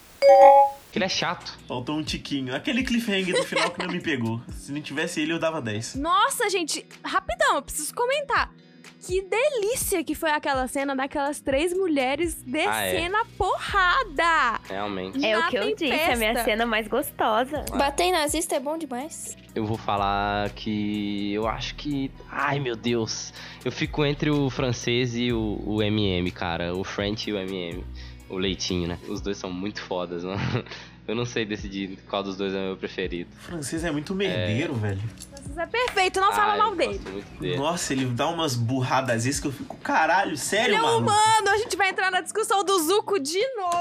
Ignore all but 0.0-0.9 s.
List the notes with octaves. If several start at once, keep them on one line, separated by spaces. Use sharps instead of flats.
C#5
G5
C#5
G#5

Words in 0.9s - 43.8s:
Ele é chato. Faltou um tiquinho. Aquele cliffhanger do final que não me pegou. Se não tivesse ele, eu dava 10. Nossa, gente, rapidão, eu preciso comentar. Que delícia que foi aquela cena daquelas três mulheres descendo a porrada! Realmente. É o que eu disse, a tempesta. minha cena mais gostosa. Bater em nazista é bom demais. Eu vou falar que eu acho que. Ai meu Deus. Eu fico entre o francês e o, o MM, cara. O French e o MM. O leitinho, né? Os dois são muito fodas, mano. Eu não sei decidir qual dos dois é o meu preferido. O francês é muito merdeiro, velho. Isso é perfeito, não fala Ai, mal dele. Nossa, ele dá umas burradas vezes que eu fico, caralho, sério, Ele é mano? humano, a gente vai entrar na discussão do Zuko de novo.